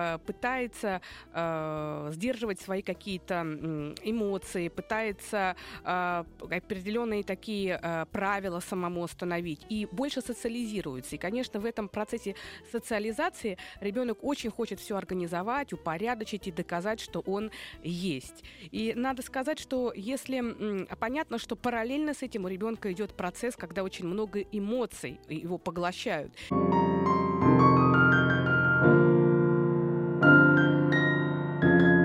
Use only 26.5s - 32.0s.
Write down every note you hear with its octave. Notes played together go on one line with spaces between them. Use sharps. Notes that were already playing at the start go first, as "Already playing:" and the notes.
Already playing: F2 C#3 G3 C#6
A#5
C6
F2 C3 D#3 C6
C#6
D#6
F6
G6
G6
F6
F6
G1 G2 F3 A#3
G1 G2 F3 C4 F6
G6
A#6
F2 C#3 F3 G#6
G#6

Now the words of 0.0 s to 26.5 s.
пытается сдерживать свои какие-то эмоции, пытается определенные такие э, правила самому установить и больше социализируется. И, конечно, в этом процессе социализации ребенок очень хочет все организовать, упорядочить и доказать, что он есть. И надо сказать, что если понятно, что параллельно с этим у ребенка идет процесс, когда очень много эмоций его поглощают.